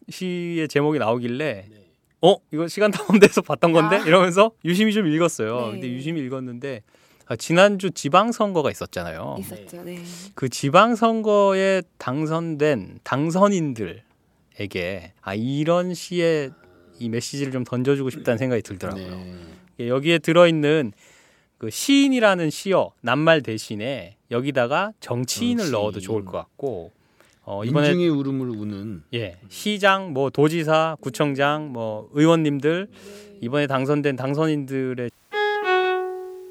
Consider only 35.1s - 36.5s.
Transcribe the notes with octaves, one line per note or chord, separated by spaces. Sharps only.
G#4
F#4